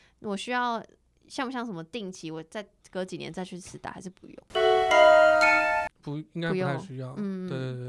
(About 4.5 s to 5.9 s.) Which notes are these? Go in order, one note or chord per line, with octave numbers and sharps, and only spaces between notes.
F#4 A4 E5
D#4 D#5 F5 A#5 B5 F6 C7
A5 F6 C#7 D#7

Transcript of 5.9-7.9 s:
不应该不太需要。嗯，对对对。